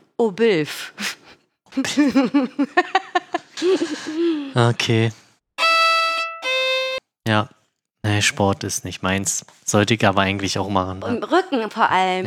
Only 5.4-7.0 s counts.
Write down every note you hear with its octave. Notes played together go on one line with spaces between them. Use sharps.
E5
C5